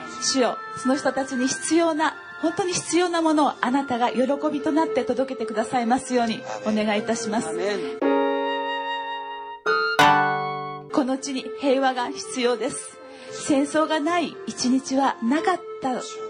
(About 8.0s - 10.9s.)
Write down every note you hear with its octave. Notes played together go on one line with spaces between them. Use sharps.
C#4 G#4 A#4 A#5
A4 D#6 F6 F#6
D3 G3 A4 F#5 B5 C#6